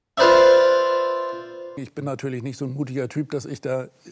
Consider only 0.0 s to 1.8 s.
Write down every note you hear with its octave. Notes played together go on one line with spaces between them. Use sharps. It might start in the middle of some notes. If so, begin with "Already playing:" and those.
F4 B4 C5 D5 E5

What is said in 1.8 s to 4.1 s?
Ich bin natürlich nicht so ein mutiger Typ, dass ich da